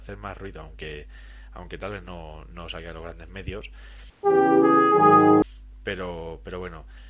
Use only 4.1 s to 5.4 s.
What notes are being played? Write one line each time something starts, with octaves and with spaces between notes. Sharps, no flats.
E2 C#3 E3 G4
G#4
G#2 D#3 F#3 G#4